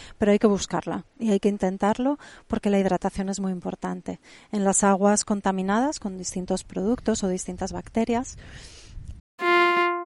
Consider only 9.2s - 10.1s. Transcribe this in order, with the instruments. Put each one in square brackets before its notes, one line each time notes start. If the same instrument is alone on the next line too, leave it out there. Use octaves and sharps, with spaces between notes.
[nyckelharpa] F4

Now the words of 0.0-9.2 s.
pero hay que buscarla y hay que intentarlo porque la hidratación es muy importante. En las aguas contaminadas con distintos productos o distintas bacterias,